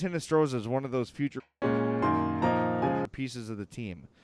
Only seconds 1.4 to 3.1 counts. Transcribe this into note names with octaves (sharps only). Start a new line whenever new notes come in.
A#2 G#3 C#4
F#2 D#3 A#3 C6
A#2 F3 A#3 D#4 A#5
C#3 F3 G#3 G#5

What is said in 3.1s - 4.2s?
pieces of the team.